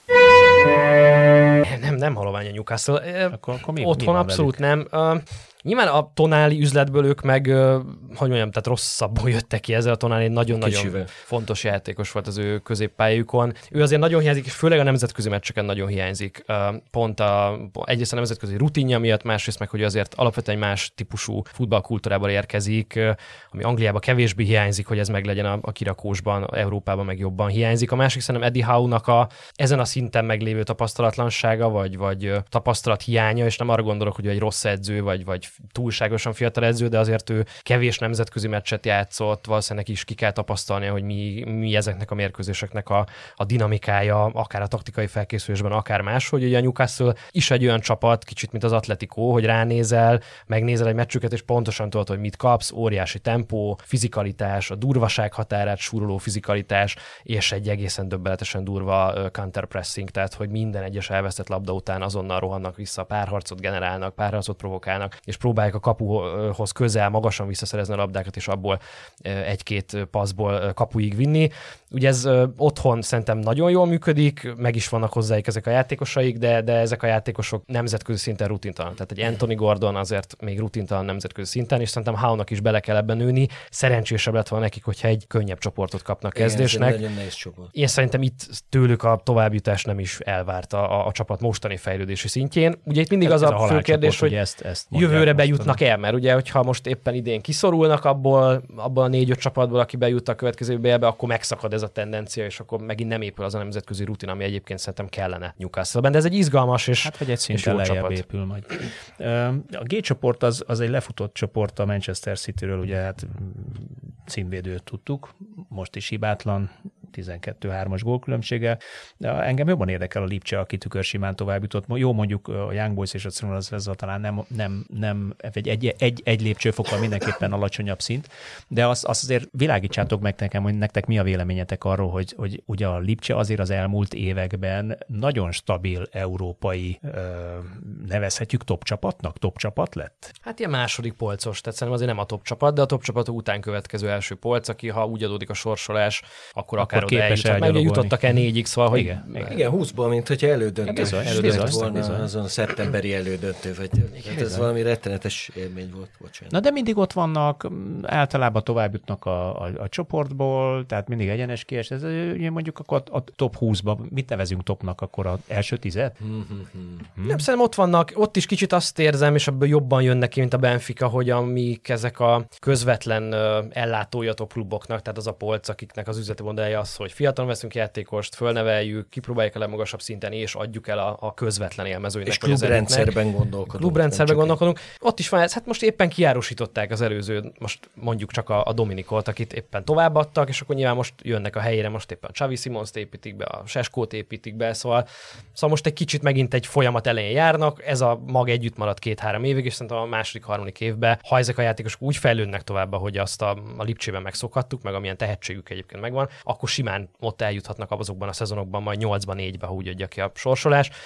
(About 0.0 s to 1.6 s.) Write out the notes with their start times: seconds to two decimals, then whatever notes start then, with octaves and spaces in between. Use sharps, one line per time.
0.12 B4
0.60 D3